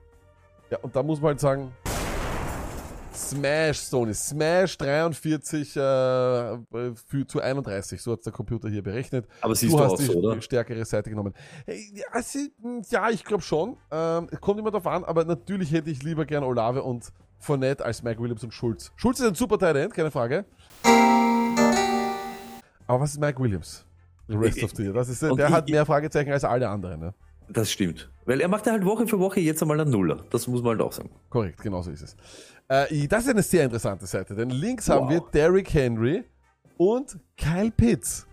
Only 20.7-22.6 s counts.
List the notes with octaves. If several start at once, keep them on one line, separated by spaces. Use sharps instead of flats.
A#3 C4 E4 G4 A#4
D#2 D4
F#4 G4